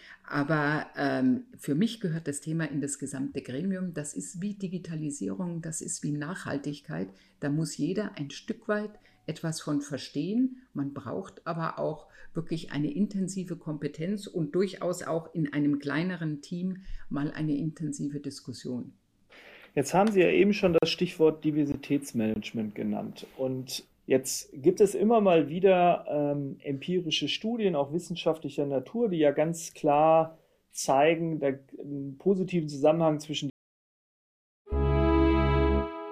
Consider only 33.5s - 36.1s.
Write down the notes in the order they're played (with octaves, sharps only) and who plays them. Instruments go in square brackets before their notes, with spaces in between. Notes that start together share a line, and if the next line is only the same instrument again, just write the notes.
[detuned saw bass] C#2 [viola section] E4 G#4